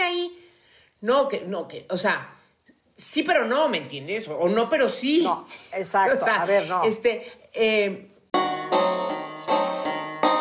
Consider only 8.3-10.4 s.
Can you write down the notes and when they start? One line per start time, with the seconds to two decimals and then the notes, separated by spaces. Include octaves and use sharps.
8.34 D#3 F#4
8.72 F#3 A3 C4 D#4
9.10 D#3
9.48 F#3 A3 C4 D#4
9.85 D#3
10.23 C4 D#4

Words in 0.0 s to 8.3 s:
ahí. No, que, no, que, o sea, sí, pero no, ¿me entiendes? O, o no, pero sí. No, exacto, a ver, no. Este, eh,